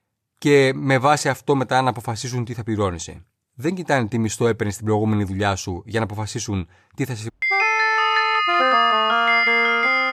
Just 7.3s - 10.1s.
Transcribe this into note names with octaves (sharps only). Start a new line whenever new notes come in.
C7
G4
A4 D#7
A6
D#6
A6
D#6
F4
D#6
C4
A#3 D#6
A3 D#6
A#3 F6
C7
A#3 C7
F6
C4 C7